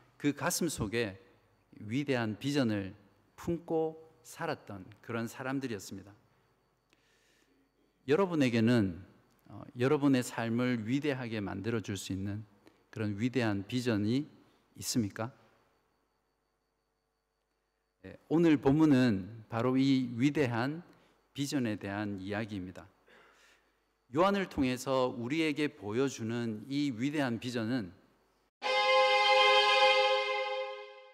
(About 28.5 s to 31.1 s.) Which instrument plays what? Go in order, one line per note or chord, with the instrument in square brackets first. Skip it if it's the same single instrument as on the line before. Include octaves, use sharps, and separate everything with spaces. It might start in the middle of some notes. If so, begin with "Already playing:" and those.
[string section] G#4 C5